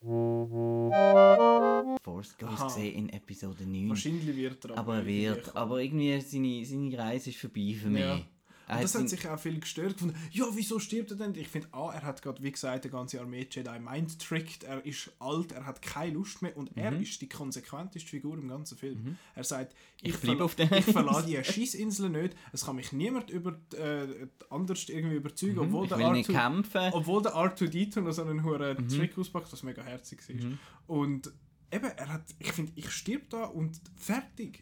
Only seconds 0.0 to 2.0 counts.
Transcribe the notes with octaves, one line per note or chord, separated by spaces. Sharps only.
A#2
A#2
G3 D#5 G5
D5 F5
D#5
A#3 A#4 D5
G#4 C5
C4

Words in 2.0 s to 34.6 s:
Force Aha. Ghost sehen in Episode 9. Wahrscheinlich wird er aber er irgendwie wird. kommen. Aber irgendwie seine, seine Reise ist vorbei für mich. Ja. Und das hat sich auch viel gestört gefunden. Ja, wieso stirbt er denn? Ich finde, A, er hat gerade, wie gesagt, die ganze Armee Jedi Mind trickt. Er ist alt, er hat keine Lust mehr und er ist die konsequenteste Figur im ganzen Film. Er sagt, Mhm. Ich ich, verla- der ich verlasse die Scheissinsel nicht. Es kann mich niemand über, äh, anders irgendwie überzeugen, obwohl Mhm. ich der will nicht R2 kämpfen. obwohl der R2D2 noch so einen hohen Mhm. Trick auspackt, was mega herzig war. Und eben, er hat, ich finde, ich stirb da und fertig.